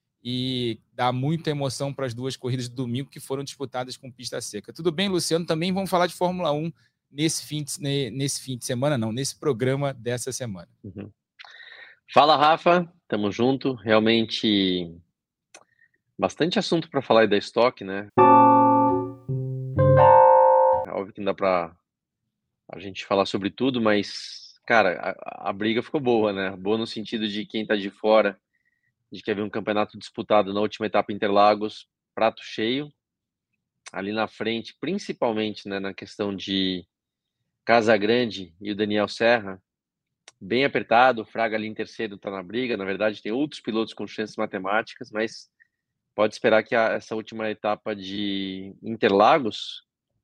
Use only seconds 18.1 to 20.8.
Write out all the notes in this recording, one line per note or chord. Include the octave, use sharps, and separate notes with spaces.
A#2 C#4 F#4 C5 A5 D6
C3
G2 C#3 C5
C5 D5 F#5 A5 A#5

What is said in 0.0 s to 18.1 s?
e dar muita emoção para as duas corridas do domingo que foram disputadas com pista seca. Tudo bem, Luciano? Também vamos falar de Fórmula 1 nesse fim de, nesse fim de semana, não, nesse programa dessa semana. Uhum. Fala, Rafa. Tamo junto. Realmente bastante assunto para falar aí da estoque, né?